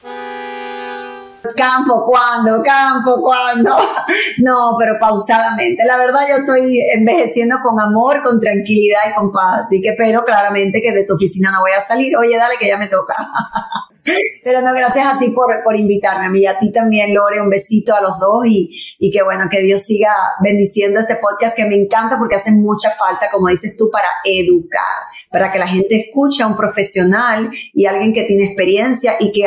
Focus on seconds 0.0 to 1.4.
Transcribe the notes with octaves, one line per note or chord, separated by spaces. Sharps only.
B3 G4 G#4